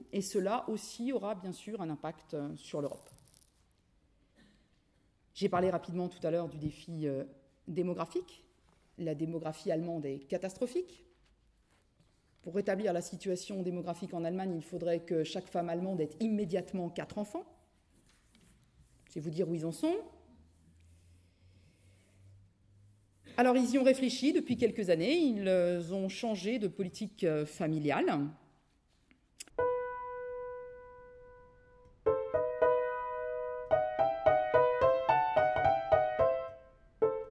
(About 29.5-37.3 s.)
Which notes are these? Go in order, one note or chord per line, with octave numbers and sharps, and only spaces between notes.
B4
A4 C5
B4 D#5
B4 D#5
D#5 F#5
E5 G5
D#5 F#5
B4 D#5
C5 E5
F#5 A5
D#5 F#5
F#5
E5 G5
D#5 F#5
C5 E5
A4 C5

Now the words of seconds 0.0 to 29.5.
Et cela aussi aura bien sûr un impact sur l'Europe. J'ai parlé rapidement tout à l'heure du défi euh, démographique. La démographie allemande est catastrophique. Pour rétablir la situation démographique en Allemagne, il faudrait que chaque femme allemande ait immédiatement quatre enfants. Je vais vous dire où ils en sont. Alors, ils y ont réfléchi depuis quelques années. Ils ont changé de politique euh, familiale